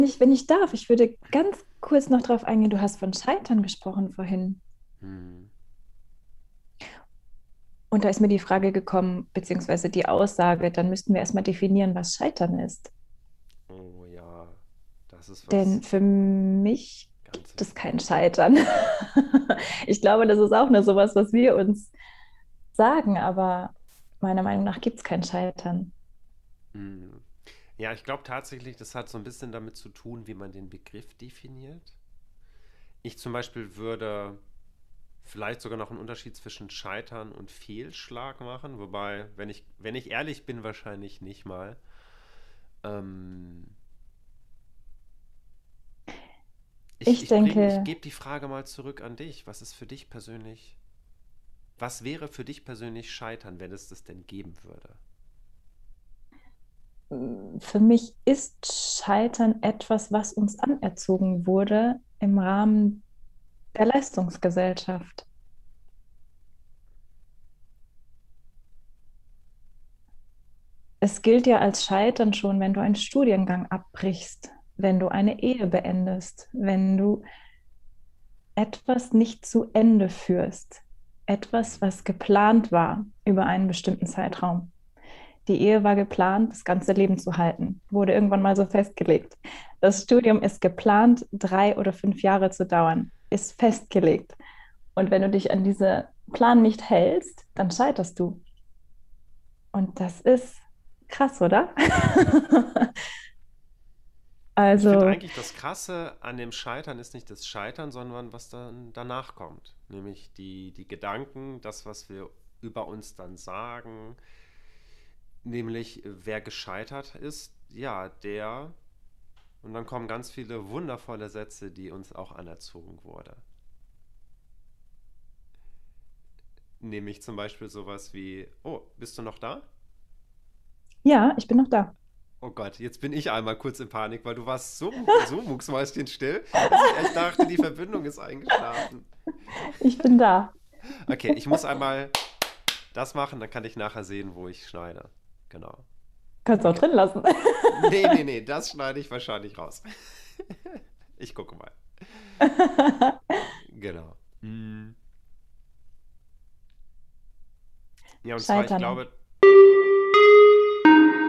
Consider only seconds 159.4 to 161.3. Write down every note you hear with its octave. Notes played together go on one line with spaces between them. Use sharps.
G4
G#4
D#4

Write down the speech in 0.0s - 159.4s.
ich, wenn ich darf, ich würde ganz kurz noch darauf eingehen, du hast von Scheitern gesprochen vorhin. Hm. Und da ist mir die Frage gekommen, beziehungsweise die Aussage, dann müssten wir erstmal definieren, was Scheitern ist. Oh ja, das ist was. Denn für mich gibt es kein Scheitern. ich glaube, das ist auch nur sowas, was wir uns sagen, aber meiner Meinung nach gibt es kein Scheitern. Hm. Ja, ich glaube tatsächlich, das hat so ein bisschen damit zu tun, wie man den Begriff definiert. Ich zum Beispiel würde vielleicht sogar noch einen Unterschied zwischen Scheitern und Fehlschlag machen, wobei, wenn ich, wenn ich ehrlich bin, wahrscheinlich nicht mal. Ähm, ich, ich, ich, denke. ich gebe die Frage mal zurück an dich. Was ist für dich persönlich, was wäre für dich persönlich Scheitern, wenn es das denn geben würde? Für mich ist Scheitern etwas, was uns anerzogen wurde im Rahmen der Leistungsgesellschaft. Es gilt ja als Scheitern schon, wenn du einen Studiengang abbrichst, wenn du eine Ehe beendest, wenn du etwas nicht zu Ende führst, etwas, was geplant war über einen bestimmten Zeitraum. Die Ehe war geplant, das ganze Leben zu halten, wurde irgendwann mal so festgelegt. Das Studium ist geplant, drei oder fünf Jahre zu dauern ist festgelegt. Und wenn du dich an diesen Plan nicht hältst, dann scheiterst du. Und das ist krass, oder? also. Ich finde eigentlich das Krasse an dem Scheitern ist nicht das Scheitern, sondern was dann danach kommt. Nämlich die, die Gedanken, das, was wir über uns dann sagen. Nämlich, wer gescheitert ist, ja, der und dann kommen ganz viele wundervolle Sätze, die uns auch anerzogen wurde. Nämlich zum Beispiel sowas wie, oh, bist du noch da? Ja, ich bin noch da. Oh Gott, jetzt bin ich einmal kurz in Panik, weil du warst so, so mucksmäuschenstill, dass ich echt dachte, die Verbindung ist eingeschlafen. Ich bin da. Okay, ich muss einmal das machen, dann kann ich nachher sehen, wo ich schneide. Genau. Kannst du auch drin lassen. Nee, nee, nee, das schneide ich wahrscheinlich raus. Ich gucke mal. Genau. Ja, und Scheitern. zwar, ich glaube,